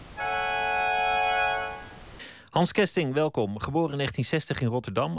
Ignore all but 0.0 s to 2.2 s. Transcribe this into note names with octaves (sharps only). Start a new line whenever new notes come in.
A4 C#5 E5 F#5 G#5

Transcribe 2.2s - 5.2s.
Hans Kesting, welkom. Geboren in 1960 in Rotterdam.